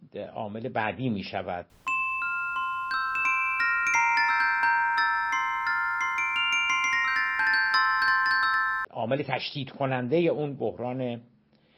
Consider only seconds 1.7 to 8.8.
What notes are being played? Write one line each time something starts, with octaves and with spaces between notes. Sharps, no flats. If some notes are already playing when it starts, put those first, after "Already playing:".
C6 E7
F6
C6
E6 G6
E7
C6 D7
F6 A#6
D7
A#5 C7
A6
E6 G6
G6
A#5 G6
E6 G6 A6
C6 C7
F6 A6
C6 C7
D7
F6 F7
D7
C6 C7
C7
A#6
E6 G6
A6
A5 G6
A6
G6
C6 E6 A6
G6
C6 A6
A6
G6
E6 G6
A6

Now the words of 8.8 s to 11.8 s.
عامل تشدید کننده اون بحران